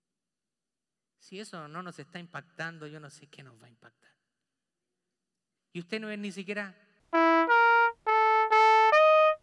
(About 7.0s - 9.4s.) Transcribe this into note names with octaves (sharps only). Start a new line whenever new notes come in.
E4
A#4
A4
A4
D#5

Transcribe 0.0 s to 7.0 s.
Si eso no nos está impactando, yo no sé qué nos va a impactar. Y usted no es ni siquiera